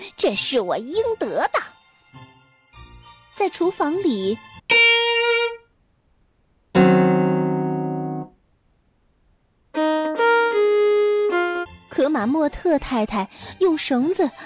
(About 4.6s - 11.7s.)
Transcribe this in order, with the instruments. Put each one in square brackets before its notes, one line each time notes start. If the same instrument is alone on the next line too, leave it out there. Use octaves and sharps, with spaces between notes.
[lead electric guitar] A#4
[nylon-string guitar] D#3 F#3 C4 C#4
[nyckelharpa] D#4
A#4
G#4
F4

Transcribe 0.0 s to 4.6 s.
这是我应得的。在厨房里。